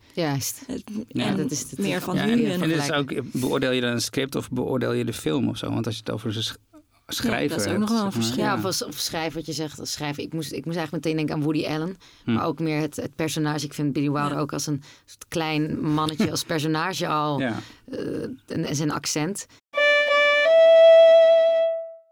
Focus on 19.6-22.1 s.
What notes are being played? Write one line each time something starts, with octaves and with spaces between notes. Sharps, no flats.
D5
D5
E5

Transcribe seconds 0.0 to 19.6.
Juist. Ja, en dat is het. meer van ja, nu. en, En, en dit is ook, beoordeel je dan een script of beoordeel je de film of zo? Want als je het over de sch- schrijver dat is ook hebt, nog wel een verschil. Ja, Ja. of, als, of schrijf wat je zegt. als Schrijven. Ik moest, ik moest eigenlijk meteen denken aan Woody Allen. Hm. Maar ook meer het, het personage. Ik vind Billy Wilder Ja. ook als een soort klein mannetje als personage al. Ja. eh, en, en zijn accent.